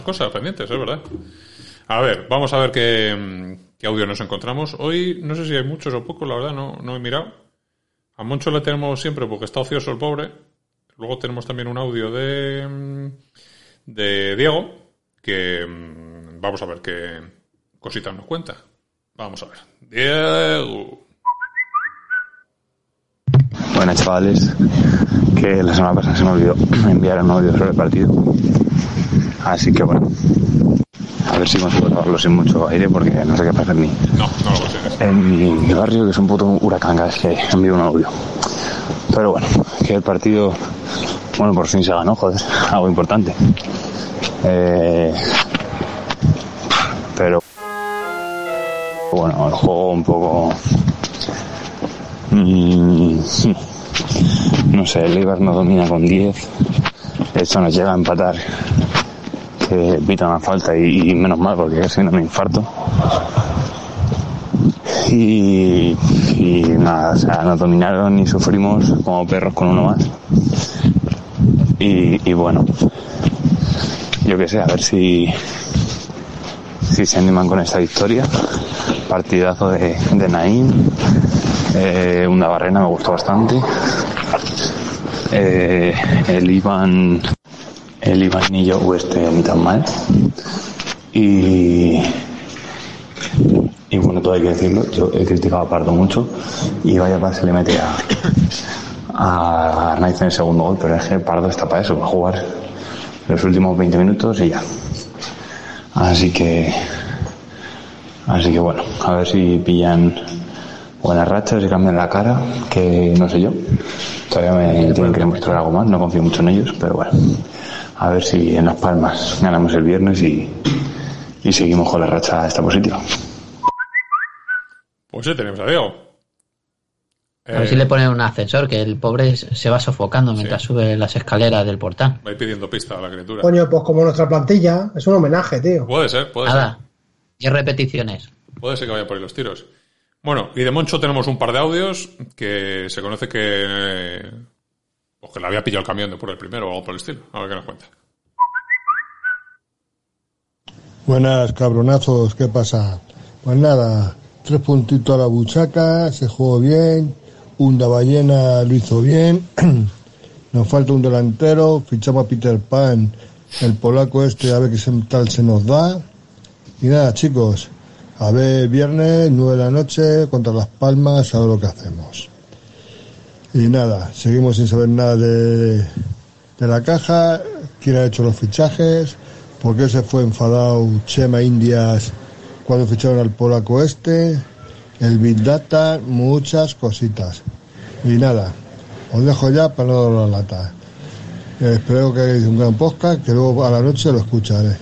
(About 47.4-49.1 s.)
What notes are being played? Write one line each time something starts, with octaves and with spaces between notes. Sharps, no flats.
G#3 G#4
F3 F5
E3 E5
E3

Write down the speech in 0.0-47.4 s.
cosas pendientes, es verdad. A ver, vamos a ver qué, qué audio nos encontramos. Hoy no sé si hay muchos o pocos, la verdad, no, no he mirado. A Moncho le tenemos siempre porque está ocioso el pobre. Luego tenemos también un audio de, de Diego, que vamos a ver qué cositas nos cuenta. Vamos a ver. Diego. Buenas chavales, que la semana pasada se me olvidó enviar un audio sobre el partido. Así que bueno, a ver si consigo grabarlo sin mucho aire porque no sé qué pasa en mí. No, no lo consigues. En mi barrio que es un puto huracán cada vez que envío un audio. Pero bueno, que el partido Bueno, por fin se ganó, joder, algo importante. Eh, pero